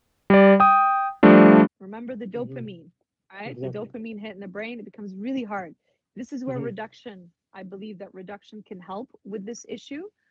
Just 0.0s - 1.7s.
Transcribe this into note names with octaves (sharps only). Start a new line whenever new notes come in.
G3 D5
G5 D#6
F3 G3 A3 D4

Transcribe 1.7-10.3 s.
Remember the Mhm. dopamine, right? Exactly. The dopamine hit in the brain, it becomes really hard. This is where Mhm. reduction, I believe that reduction can help with this issue,